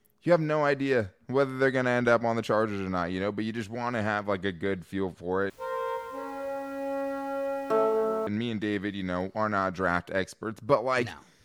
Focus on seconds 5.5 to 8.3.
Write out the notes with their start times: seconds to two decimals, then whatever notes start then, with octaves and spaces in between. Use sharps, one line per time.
5.59 A#4 C5
6.13 C#4
7.70 A3
8.04 F#3